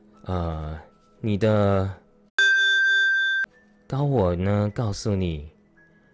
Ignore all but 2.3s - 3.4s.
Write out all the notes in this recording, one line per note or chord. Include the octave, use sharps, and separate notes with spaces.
G6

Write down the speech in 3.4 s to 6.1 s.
高我呢，告诉你。